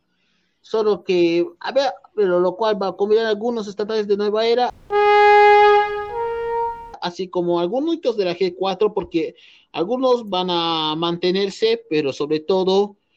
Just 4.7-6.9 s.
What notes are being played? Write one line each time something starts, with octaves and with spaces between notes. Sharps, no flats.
G#4
A#4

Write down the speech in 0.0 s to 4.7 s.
solo que, a ver, pero lo cual va a combinar algunos estatales de nueva era,